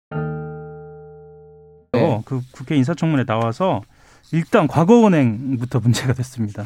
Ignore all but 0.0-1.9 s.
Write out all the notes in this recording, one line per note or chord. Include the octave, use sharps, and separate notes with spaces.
D#2 A4 D#5 G5 F6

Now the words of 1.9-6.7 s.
네. 그 국회 인사청문회 나와서 일단 과거은행부터 문제가 됐습니다.